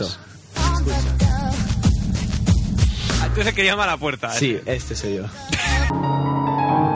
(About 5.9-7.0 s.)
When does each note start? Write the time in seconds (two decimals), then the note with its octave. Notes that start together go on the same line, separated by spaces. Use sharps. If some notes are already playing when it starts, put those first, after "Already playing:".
Already playing: F1 F2 C#3 F3 A#5
6.03 A#5
6.26 B5
6.36 A#5
6.47 A5
6.58 G#5
6.69 G#1 G#2 D#3 G5